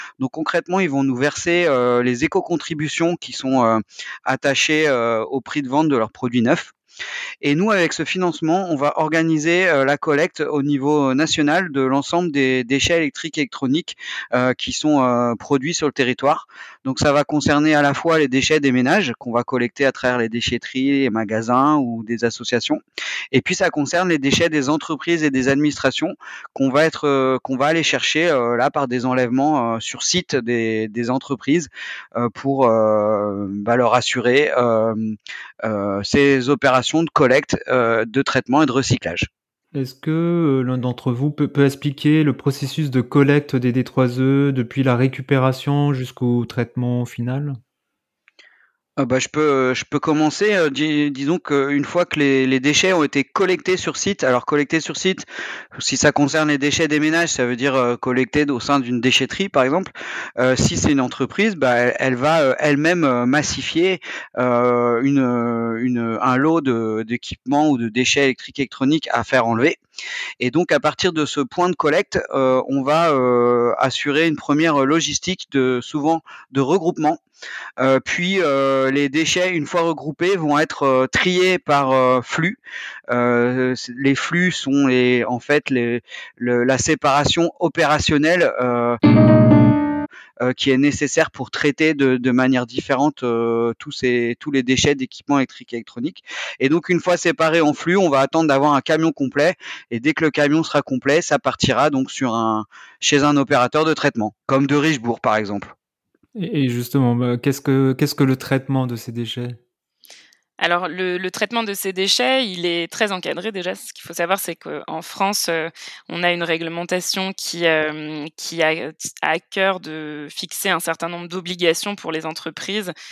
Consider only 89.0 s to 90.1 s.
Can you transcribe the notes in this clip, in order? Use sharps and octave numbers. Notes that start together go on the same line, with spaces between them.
C2 A#2 G#3 D4
D#4
D#4
D4